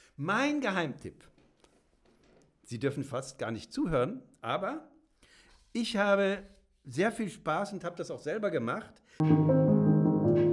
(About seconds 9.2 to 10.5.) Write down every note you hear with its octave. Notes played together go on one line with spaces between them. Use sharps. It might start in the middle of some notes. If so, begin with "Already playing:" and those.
Already playing: D#3
D#3
C4
G#3
D#3
D#3
A#2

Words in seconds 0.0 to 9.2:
Mein Geheimtipp. Sie dürfen fast gar nicht zuhören, aber ich habe sehr viel Spaß und habe das auch selber gemacht,